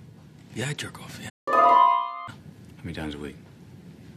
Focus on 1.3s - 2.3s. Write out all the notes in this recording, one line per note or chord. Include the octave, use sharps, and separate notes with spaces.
D5
D#6
F5
B5
C6